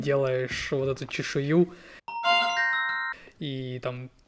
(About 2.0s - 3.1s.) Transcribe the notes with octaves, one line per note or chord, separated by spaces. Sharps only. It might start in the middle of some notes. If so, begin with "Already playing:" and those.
A#5
F5 C6
F6
C7
G6 A#6
E6
F6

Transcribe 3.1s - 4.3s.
и там